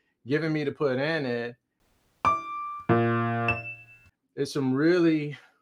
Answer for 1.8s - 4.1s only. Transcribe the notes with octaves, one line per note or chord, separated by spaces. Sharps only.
D6
A#2
E7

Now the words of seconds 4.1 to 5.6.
it's some really